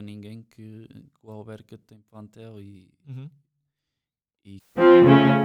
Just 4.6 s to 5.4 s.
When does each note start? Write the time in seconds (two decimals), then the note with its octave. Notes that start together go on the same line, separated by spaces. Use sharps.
4.77 F3 C4 F4
5.05 C#3 A3 C#4